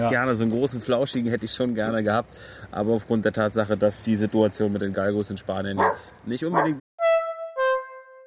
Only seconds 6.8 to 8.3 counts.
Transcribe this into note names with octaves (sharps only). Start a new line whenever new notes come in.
E5
C5